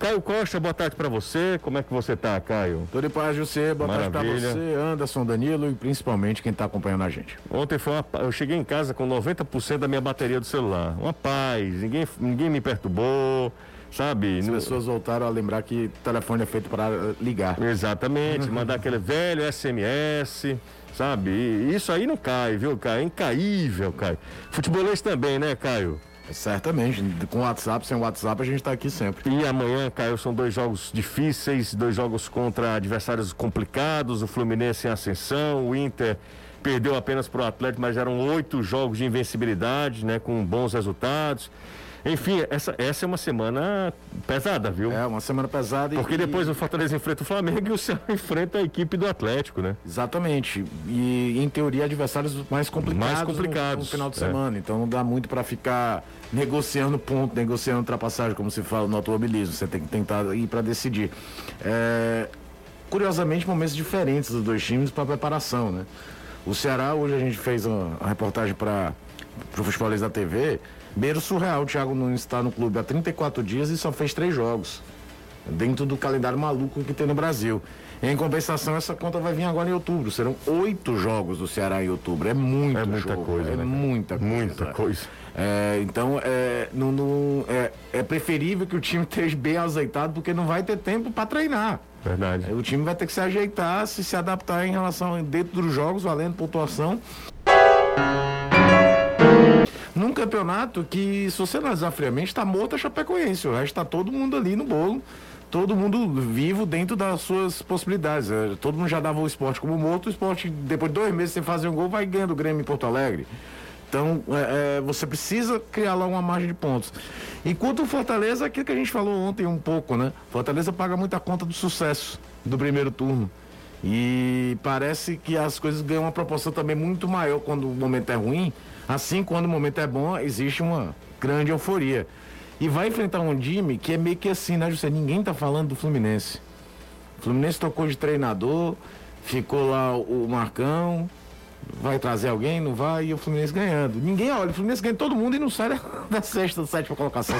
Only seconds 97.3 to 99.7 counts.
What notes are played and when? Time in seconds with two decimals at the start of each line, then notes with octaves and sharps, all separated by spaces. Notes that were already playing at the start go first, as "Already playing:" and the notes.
97.47 G4 G#4 B4 C#5 E5 F#5
97.97 C#3
98.51 A1 G2 F#3 C#4 C#5 D7
98.68 C#5 E5
99.19 D#3 E3 G3 A3 A#3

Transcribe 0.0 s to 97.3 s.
Caio Costa, boa tarde para você. Como é que você tá, Caio? Tudo em paz, você. Boa Maravilha. tarde para você, Anderson, Danilo e principalmente quem tá acompanhando a gente. Ontem foi uma... eu cheguei em casa com 90% da minha bateria do celular. Uma paz, ninguém, ninguém me perturbou sabe? As pessoas voltaram a lembrar que telefone é feito para ligar. Exatamente, mandar aquele velho SMS, sabe? E isso aí não cai, viu, Caio? É incaível, Caio. Futebolês também, né, Caio? Certamente, com WhatsApp, sem WhatsApp, a gente está aqui sempre. E amanhã, Caio, são dois jogos difíceis, dois jogos contra adversários complicados, o Fluminense em ascensão, o Inter perdeu apenas para o Atlético, mas eram oito jogos de invencibilidade, né? Com bons resultados. Enfim, essa, essa é uma semana pesada, viu? É, uma semana pesada. Porque e... depois o Fortaleza enfrenta o Flamengo e o Ceará enfrenta a equipe do Atlético, né? Exatamente. E em teoria adversários mais complicados, mais complicados. No, no final de semana. É. Então não dá muito para ficar negociando ponto, negociando ultrapassagem, como se fala no automobilismo. Você tem que tentar ir para decidir. É... Curiosamente, momentos diferentes dos dois times para preparação, né? O Ceará, hoje a gente fez uma, uma reportagem para o Futebolês da TV Beiro surreal, o Thiago Nunes está no clube há 34 dias e só fez três jogos. Dentro do calendário maluco que tem no Brasil. Em compensação, essa conta vai vir agora em outubro. Serão oito jogos do Ceará em outubro. É muito É muita jogo, coisa. É né? muita coisa. Muita coisa. É, então, é, no, no, é, é preferível que o time esteja bem azeitado, porque não vai ter tempo para treinar. Verdade. O time vai ter que se ajeitar, se se adaptar em relação dentro dos jogos, valendo pontuação.